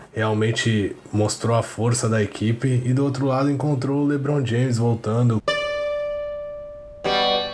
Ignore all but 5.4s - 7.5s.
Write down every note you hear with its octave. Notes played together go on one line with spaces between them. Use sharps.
D5
B2 G3